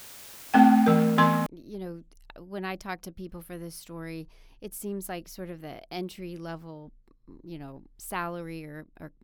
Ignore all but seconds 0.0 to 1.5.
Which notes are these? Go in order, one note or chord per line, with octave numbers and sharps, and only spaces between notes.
A3 C4 G5
E3 A#4
E3 B3 C6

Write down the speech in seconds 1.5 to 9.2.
you know, when I talk to people for this story, it seems like sort of the entry level, you know, salary or, or